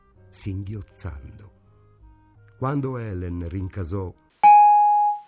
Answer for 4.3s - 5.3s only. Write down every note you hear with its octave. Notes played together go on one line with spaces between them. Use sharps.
G#5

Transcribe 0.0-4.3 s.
singhiozzando. Quando Helen rincasò